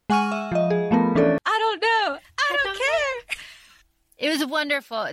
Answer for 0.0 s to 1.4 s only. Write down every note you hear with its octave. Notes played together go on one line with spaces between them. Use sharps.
G#3 F#5 G#5 C#6 F6 D#7
E5
F3 D#5
G#4
F3 A3 B3 A#4
E3 C#4 D4 A4 D5